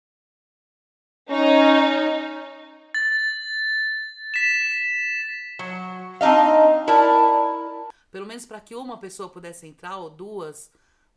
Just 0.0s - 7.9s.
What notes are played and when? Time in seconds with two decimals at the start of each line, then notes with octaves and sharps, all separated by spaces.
1.30 C#4 D#4
2.94 A6
4.34 B6 E7
5.59 F#3
6.21 C4 D4 D#4 D#5 F5
6.88 E4 A#4 D5 A5